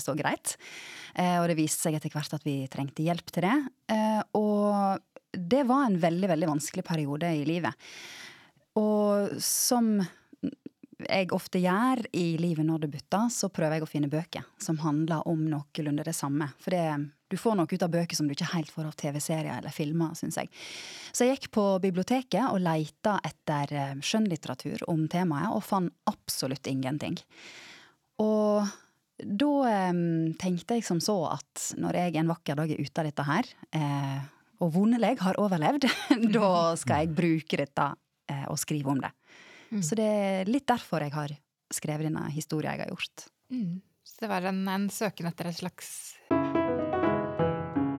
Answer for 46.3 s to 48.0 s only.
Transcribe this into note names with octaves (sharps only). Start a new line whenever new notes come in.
C#3 E4
E4
B3
D#4
F#4
G#3 E4
E3
C#3